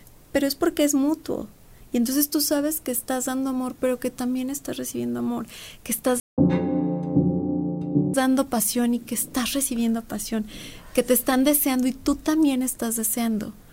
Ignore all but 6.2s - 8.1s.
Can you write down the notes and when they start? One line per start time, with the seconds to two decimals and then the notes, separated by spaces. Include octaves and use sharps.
6.38 F2 D3 F#3
7.15 F2 D3 F#3
7.95 D3 F#3